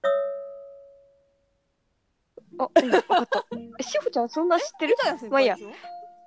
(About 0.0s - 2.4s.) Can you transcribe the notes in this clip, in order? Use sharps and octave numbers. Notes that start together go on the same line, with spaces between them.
C#5 E5 D#6 E6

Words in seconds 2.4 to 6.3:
おうん分かったえしほちゃんそんな知ってる？まあいいや